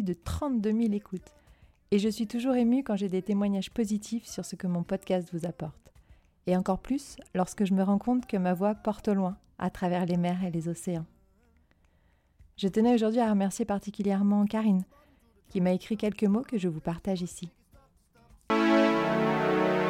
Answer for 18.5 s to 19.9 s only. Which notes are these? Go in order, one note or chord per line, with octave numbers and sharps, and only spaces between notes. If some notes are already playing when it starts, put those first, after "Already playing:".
Already playing: A3 C#4 E4
D#3 F#3 A3